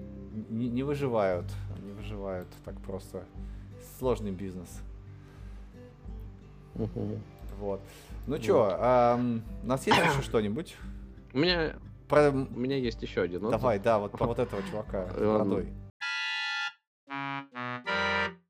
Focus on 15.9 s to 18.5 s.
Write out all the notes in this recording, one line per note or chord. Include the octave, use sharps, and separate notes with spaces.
G#5 A5 B5 F6
C#3
B2
F2 G3 A#4 D5 B5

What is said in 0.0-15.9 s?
не, не выживают. Не выживают так просто. Сложный бизнес. Угу. Вот. Ну вот. чё, а, у нас есть еще что-нибудь? У меня про... У меня есть еще один отзыв. Давай, да, вот про вот этого чувака с бородой